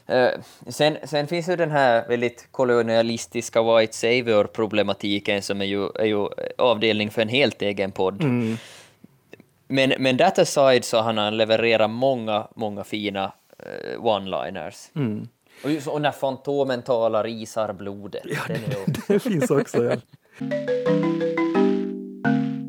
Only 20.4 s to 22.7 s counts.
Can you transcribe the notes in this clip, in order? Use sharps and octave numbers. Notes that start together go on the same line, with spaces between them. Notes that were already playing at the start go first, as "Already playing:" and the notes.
Already playing: D3 A3 C4
D5
B4
E3 G3 D4 B4
E4
B4
E4
G3 B3 D4 G4
D3 A3 C4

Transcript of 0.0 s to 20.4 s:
sen, sen finns ju den här väldigt kolonialistiska White Savior-problematiken som är ju, är ju avdelning för en helt egen podd. Men, men that aside så har han levererat många, många fina eh, one-liners. Och, just, och när Fantomen talar isar blodet. är ju, Det finns också, ja.